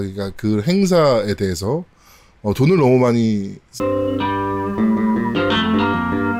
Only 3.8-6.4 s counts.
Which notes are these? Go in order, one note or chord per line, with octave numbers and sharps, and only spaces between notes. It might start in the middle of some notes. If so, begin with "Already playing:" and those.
Already playing: G2 C4
G3
A2
A2
A#2
G2 F3
A3
F2
A3
G2 A#3
F2
G2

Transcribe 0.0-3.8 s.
그러니까 그 행사에 대해서 어, 돈을 너무 많이